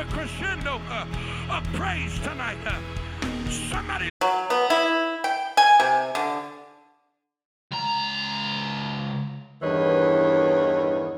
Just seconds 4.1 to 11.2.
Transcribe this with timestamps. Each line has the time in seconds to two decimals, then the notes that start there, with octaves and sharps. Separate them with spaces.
4.21 F#3
4.50 B3
4.70 E4
5.24 G5
5.57 G#5
5.80 C3
6.15 D3
7.72 C#2 A#5
9.62 E2 G2 D#3 E3 C#5 D#5